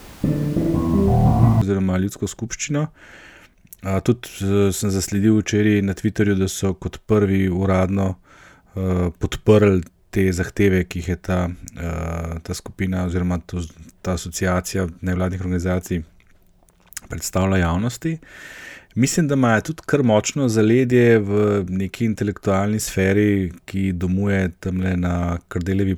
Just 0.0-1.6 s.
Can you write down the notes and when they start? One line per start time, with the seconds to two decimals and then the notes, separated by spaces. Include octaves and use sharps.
0.24 D3
0.56 E3
0.73 E2
0.94 G3
1.07 D#1
1.25 A1
1.42 A2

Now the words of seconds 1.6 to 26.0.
oziroma ljudsko skupščino. Uh, tudi uh, sem zasledil včeraj na Twitterju, da so kot prvi uradno uh, podprli te zahteve, ki jih je ta, uh, ta skupina oziroma to, ta asociacija nevladnih organizacij predstavila javnosti. Mislim, da imajo tudi kar močno zaledje v neki intelektualni sferi, ki domuje tam le na Kardelevi